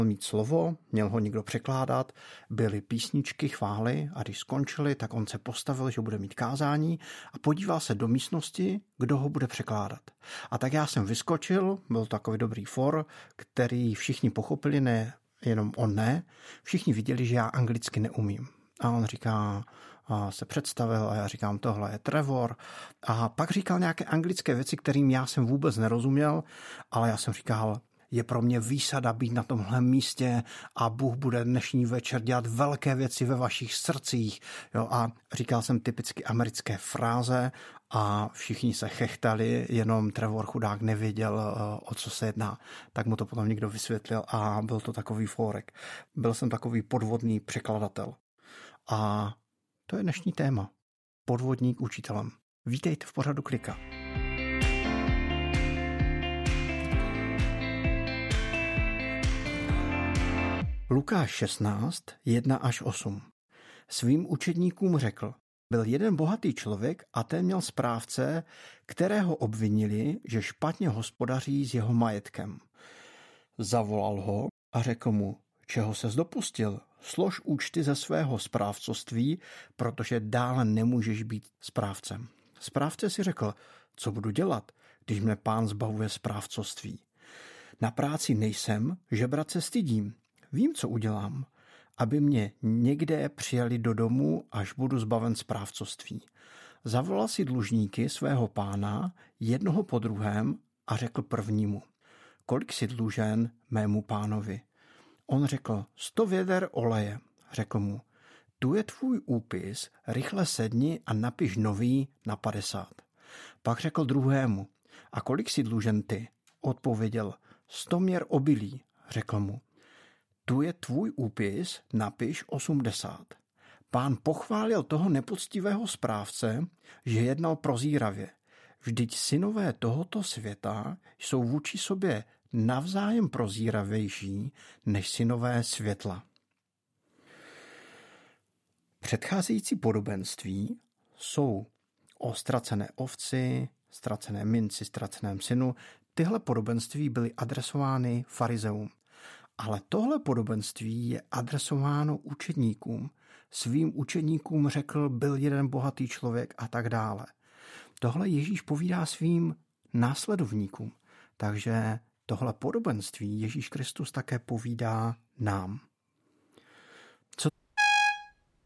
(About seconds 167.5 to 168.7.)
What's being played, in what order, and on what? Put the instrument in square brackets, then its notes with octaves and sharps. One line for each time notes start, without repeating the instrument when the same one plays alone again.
[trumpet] G#5